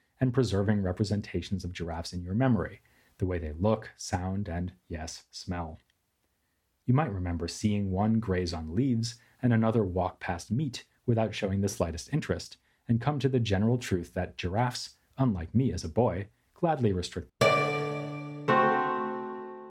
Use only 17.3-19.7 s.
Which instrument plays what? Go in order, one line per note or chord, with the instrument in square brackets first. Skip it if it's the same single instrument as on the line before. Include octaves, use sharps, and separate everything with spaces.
[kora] D3 [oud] D5
[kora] A3 C4 F#4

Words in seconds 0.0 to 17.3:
and preserving representations of giraffes in your memory, the way they look, sound, and, yes, smell. You might remember seeing one graze on leaves and another walk past meat without showing the slightest interest, and come to the general truth that giraffes, unlike me as a boy, gladly restrict